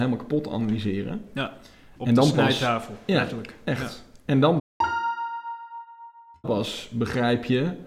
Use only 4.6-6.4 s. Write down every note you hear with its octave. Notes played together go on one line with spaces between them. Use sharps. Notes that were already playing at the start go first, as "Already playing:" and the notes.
A#5 F6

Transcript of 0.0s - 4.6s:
helemaal kapot analyseren. Op En de dan snijtafel, Ja. Echt. En dan